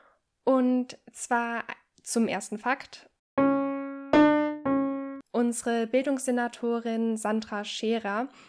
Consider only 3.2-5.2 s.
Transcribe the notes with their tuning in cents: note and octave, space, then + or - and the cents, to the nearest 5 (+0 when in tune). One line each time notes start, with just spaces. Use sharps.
C#4 -10
D4 +30
C#4 -25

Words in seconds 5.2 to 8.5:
Unsere Bildungssenatorin Sandra Scherer